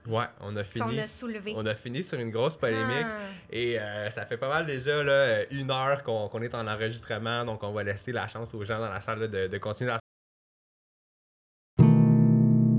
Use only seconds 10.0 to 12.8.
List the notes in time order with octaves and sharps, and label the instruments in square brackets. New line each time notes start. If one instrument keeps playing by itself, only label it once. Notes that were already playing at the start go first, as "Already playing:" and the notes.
[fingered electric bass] B2 D#3 E3 A3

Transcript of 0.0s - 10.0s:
Ouais, on a fini. a soulevé. On a fini sur une grosse polémique. Ah. Et euh, ça fait pas mal déjà là, une heure qu'on est en enregistrement, donc on va laisser la chance aux gens dans la salle là, de, de continuer la